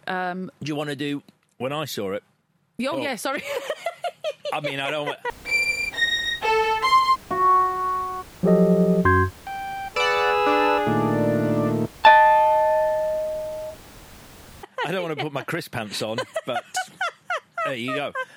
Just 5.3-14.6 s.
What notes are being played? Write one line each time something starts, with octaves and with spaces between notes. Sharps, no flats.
D7
A#6
A4
C6
F#4
F3 F#3 G4 A4 D#5
F#2 F#4 C6 G6 G#6
G5
G#4 B4 D5 F#5 E6
D4
A#2 D#3 A3
D#5 A5